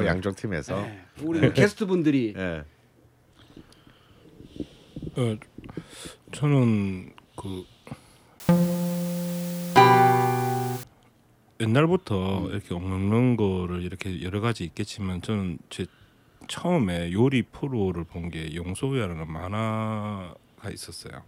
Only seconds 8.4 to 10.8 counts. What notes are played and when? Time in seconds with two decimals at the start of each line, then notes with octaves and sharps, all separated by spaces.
8.49 F3
9.76 B2 G4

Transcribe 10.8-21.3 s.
옛날부터 음. 이렇게 먹는 거를 이렇게 여러 가지 있겠지만 저는 제 처음에 요리 프로를 본 게 용소야라는 만화가 있었어요.